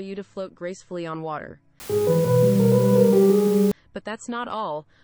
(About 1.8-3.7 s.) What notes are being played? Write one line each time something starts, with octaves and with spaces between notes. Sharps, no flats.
G#2 G#4
E3 B4
B2 B4
G3
B2 A#4
B4
G3
B4
G3 A#4
G3 G4
G3 G#4
G3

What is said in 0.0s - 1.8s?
you to float gracefully on water.